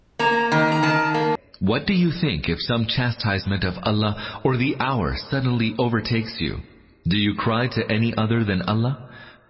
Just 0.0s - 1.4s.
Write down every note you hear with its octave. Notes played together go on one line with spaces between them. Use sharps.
A#3 A#5
D#3
A#5
D#3 A5
A#3